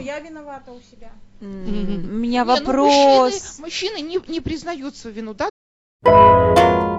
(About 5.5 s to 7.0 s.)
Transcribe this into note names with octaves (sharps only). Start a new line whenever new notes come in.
G#1 F2 G#3 B4 E5 B5
F#3 A#3 F4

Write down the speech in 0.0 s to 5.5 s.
я виновата у себя? У меня Не, ну, вопрос. мужчины, мужчины не, не признают свою вину, да?